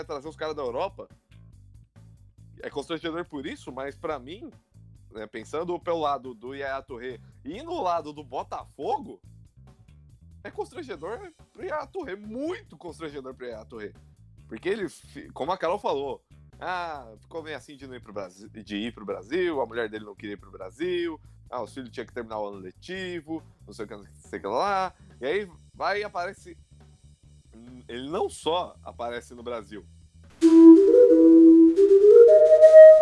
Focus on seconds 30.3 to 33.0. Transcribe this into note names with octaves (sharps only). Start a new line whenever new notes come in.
E4
G4
A#4
B4
E4
G4
G4
G#4
A#4
D#5
D#5
D#5